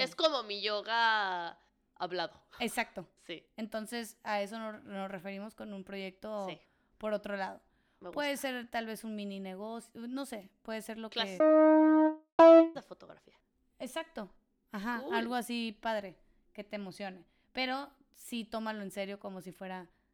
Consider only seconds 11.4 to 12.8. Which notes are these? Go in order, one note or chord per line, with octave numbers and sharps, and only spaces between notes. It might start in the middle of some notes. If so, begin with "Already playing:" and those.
Already playing: D#4
E4